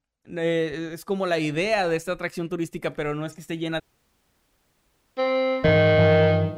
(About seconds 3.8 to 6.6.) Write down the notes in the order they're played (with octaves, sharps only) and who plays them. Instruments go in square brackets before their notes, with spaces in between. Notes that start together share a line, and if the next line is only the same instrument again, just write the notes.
[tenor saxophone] C4
[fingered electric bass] G#2 E3 [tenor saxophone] D#3
[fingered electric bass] G2 E3 F3